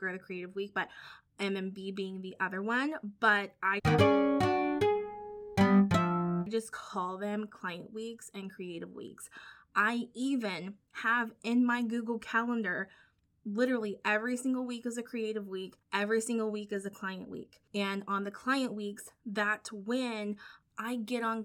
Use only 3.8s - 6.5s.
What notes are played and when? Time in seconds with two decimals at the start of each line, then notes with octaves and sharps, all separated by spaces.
3.85 D#3 A#3 B3
3.98 C#4 G#4 D5
4.40 D4 F#4
4.81 G#4
5.57 G3 B3
5.91 F3 E5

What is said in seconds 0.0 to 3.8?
or the creative week, but and then B being the other one, but I